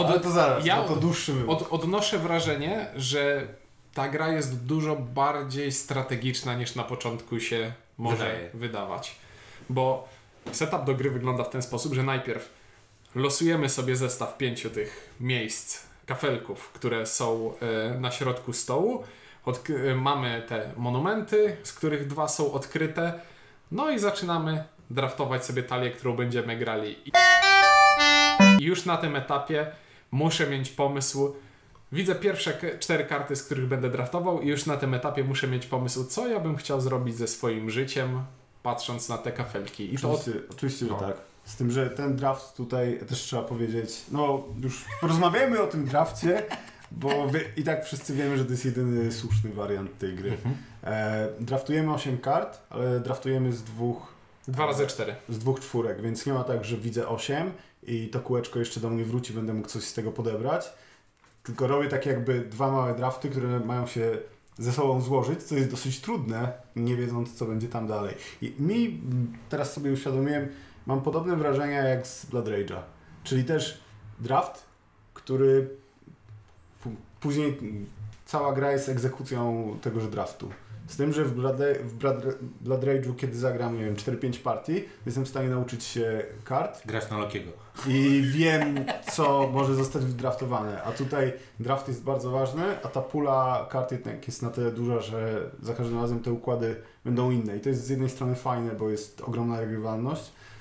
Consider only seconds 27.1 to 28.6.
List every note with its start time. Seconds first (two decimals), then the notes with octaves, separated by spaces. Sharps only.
27.15 F#4 F5
27.42 G4 G5
27.62 D5
27.98 D4
28.40 G3 B4